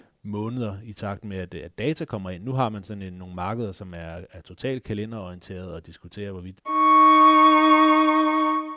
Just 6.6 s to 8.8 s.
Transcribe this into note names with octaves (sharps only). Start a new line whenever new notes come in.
D#4 C#6